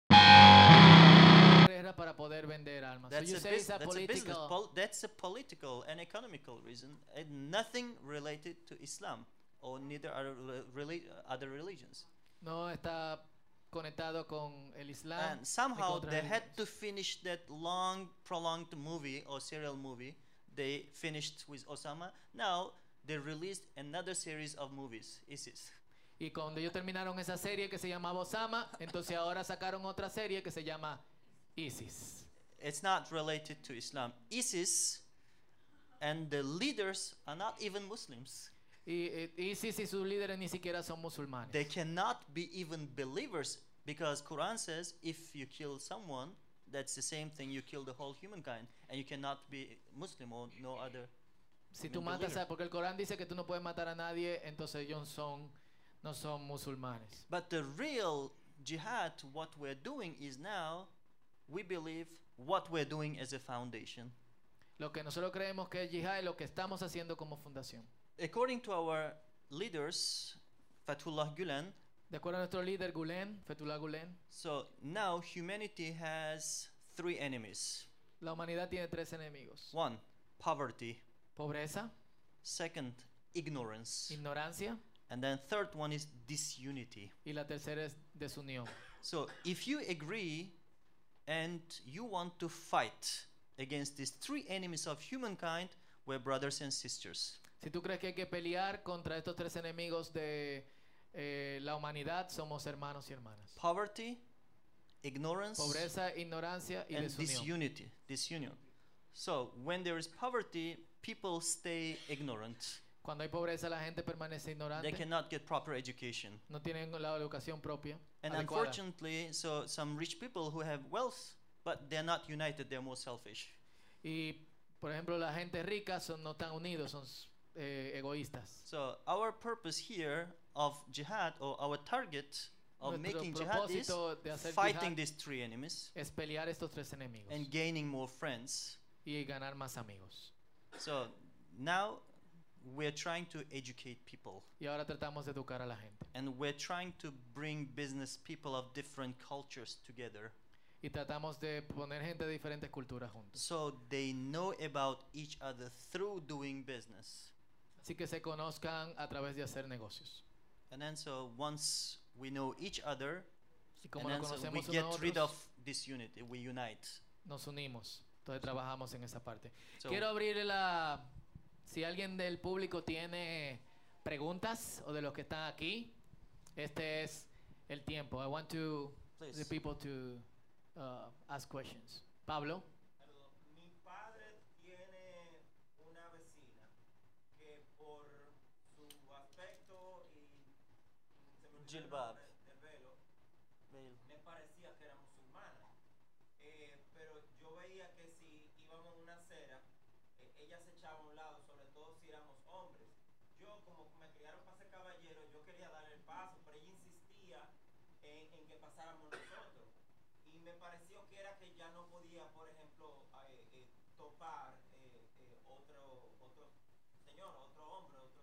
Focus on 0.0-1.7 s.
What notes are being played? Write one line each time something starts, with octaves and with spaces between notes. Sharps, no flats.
G2 G#5
E3 G3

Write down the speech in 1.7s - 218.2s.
guerra para poder vender armas. So that's, you a say it's a that's a political. Pol- that's a political and economical reason, and nothing related to Islam or neither are other religions. no está conectado con el Islam. And somehow they had to finish that long, prolonged movie or serial movie. They finished with Osama. Now they released another series of movies, ISIS. Y cuando ellos terminaron esa serie que se llamaba Osama, entonces ahora sacaron otra serie que se llama ISIS. It's not related to Islam. ISIS and the leaders are not even Muslims. Y eh, ISIS y sus líderes ni siquiera son musulmanes. They cannot be even believers because Quran says if you kill someone, that's the same thing you kill the whole humankind, and you cannot be Muslim or no other. si tú matas porque el Corán dice que tú no puedes matar a nadie, entonces ellos son no son musulmanes. But the real jihad, what we're doing is now, we believe what we're doing as a foundation. Lo que nosotros creemos que es jihad es lo que estamos haciendo como fundación. According to our leaders, Fethullah Gulen, De acuerdo a nuestro líder Gulen, Fethullah Gulen, so now humanity has three enemies. la humanidad tiene tres enemigos. One, poverty. Pobreza, Second, ignorance. ignorancia And then third one is disunity. y la tercera es desunión. So if you agree and you want to fight against these three enemies of humankind, we're brothers and sisters. Si tú crees que hay que pelear contra estos tres enemigos de eh, la humanidad, somos hermanos y hermanas. Poverty, ignorance, Pobreza, ignorancia y and desunión. disunity. Disunion. So when there is poverty, people stay ignorant. Cuando hay pobreza, la gente permanece They ignorante. cannot get proper education. No tienen la educación propia. And adecuada. unfortunately, so some rich people who have wealth, but they're not united, they're more selfish. Y, por ejemplo, la gente rica son, no están unidos, son eh, egoístas. So our purpose here of jihad or our target of Nuestro making jihad is de hacer fighting jihad these three enemies es pelear estos tres enemigos and gaining more friends. y ganar más amigos. So now we're trying to educate people Y ahora tratamos de educar a la gente. and we're trying to bring business people of different cultures together Y tratamos de poner gente de diferentes culturas juntos. so they know about each other through doing business. Así que se conozcan a través de hacer negocios. And then so once we know each other, Y como and then so we get a rid otros, of this unity, we unite. nos unimos. Entonces trabajamos en esa parte. So Quiero abrir la... Si alguien del público tiene preguntas o de los que están aquí, este es el tiempo. I want to the people to uh, ask questions. Pablo. Mi padre tiene una vecina que por su aspecto y se pasáramos nosotros. Y me pareció que era que ya no podía, por ejemplo, eh, eh, topar eh, eh, otro, otro señor, otro hombre, otro